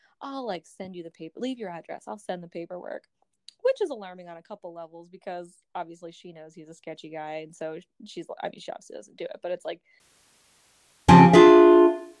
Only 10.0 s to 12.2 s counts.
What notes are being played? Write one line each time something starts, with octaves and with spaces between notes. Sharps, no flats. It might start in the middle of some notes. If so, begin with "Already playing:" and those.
C#3 F3 C4 G4 G#5 A5
D4 F4 G#4 E5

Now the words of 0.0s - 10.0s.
i'll like send you the paper leave your address. I'll send the paperwork which is alarming on a couple levels because obviously she knows he's a sketchy guy and so she's i mean she obviously doesn't do it but it's like